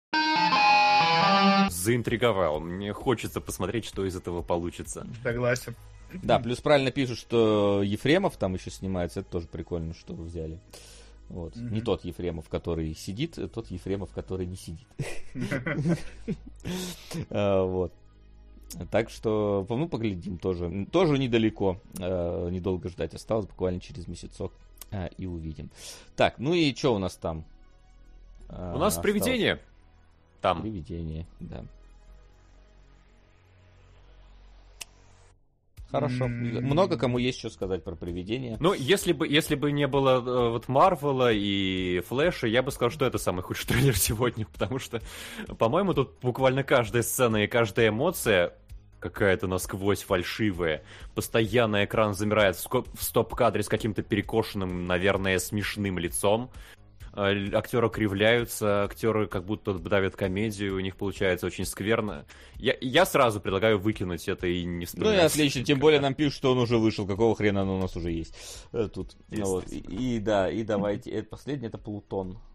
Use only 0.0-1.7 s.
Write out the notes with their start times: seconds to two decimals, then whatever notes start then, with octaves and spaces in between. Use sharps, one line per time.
0.14 D#4
0.36 F3
0.52 C4 G#5
1.00 E3
1.22 G3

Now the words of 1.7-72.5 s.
заинтриговал. Мне хочется посмотреть, что из этого получится. Согласен. Да, плюс правильно пишут, что Ефремов там еще снимается. Это тоже прикольно, что вы взяли. Вот. Mm-hmm. Не тот Ефремов, который сидит, а тот Ефремов, который не сидит. А, вот. Так что, ну, поглядим тоже. Тоже недалеко, а, недолго ждать осталось, буквально через месяцок а, и увидим. Так, ну и что у нас там? У нас привидение. Там. Привидение, да. Хорошо. Много кому есть что сказать про привидение. Ну, если бы, если бы не было э, вот Марвела и Флэша, я бы сказал, что это самый худший трейлер сегодня, потому что, по-моему, тут буквально каждая сцена и каждая эмоция какая-то насквозь фальшивая. Постоянно экран замирает в стоп-кадре с каким-то перекошенным, наверное, смешным лицом. А, актеры кривляются, актеры как будто давят комедию, у них получается очень скверно. Я, я сразу предлагаю выкинуть это и не вспоминать. Ну и отлично, тем более нам пишут, что он уже вышел, какого хрена оно у нас уже есть э, тут. Ну, вот. и, и да, и давайте, это, последний это Плутон.